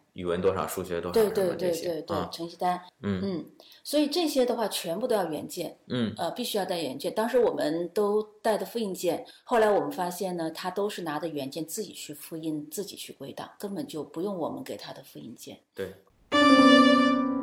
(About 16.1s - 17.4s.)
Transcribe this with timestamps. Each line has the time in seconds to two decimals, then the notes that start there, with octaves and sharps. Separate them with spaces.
16.33 D4 D5
16.41 C#4
16.49 C4
16.58 B3 C#4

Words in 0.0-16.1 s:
语文多少，数学多少，对对对对对，嗯成绩单。嗯嗯，所以这些的话全部都要原件。嗯呃，必须要带原件。当时我们都带的复印件，后来我们发现呢，他都是拿着原件自己去复印，自己去归档，根本就不用我们给他的复印件。对